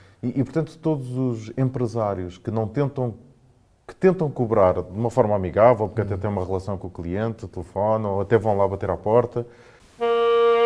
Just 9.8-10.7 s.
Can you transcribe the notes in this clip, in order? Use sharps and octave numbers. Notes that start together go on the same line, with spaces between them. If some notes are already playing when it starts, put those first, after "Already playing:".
A#3